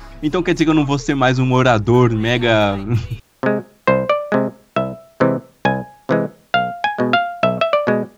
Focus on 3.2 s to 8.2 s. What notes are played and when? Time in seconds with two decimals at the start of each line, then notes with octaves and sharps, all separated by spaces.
3.43 C3 G#3
3.87 C2 C5
4.09 D5
4.32 C3 G#3
4.76 C2 E5
5.20 C3 E3 G#3
5.65 C2 G#5
6.09 C3 E3 G#3
6.54 B1 F5
6.84 G#5
6.98 B2 G#3
7.13 F5
7.43 B1 E5
7.61 E5
7.73 D5
7.87 B2 G#3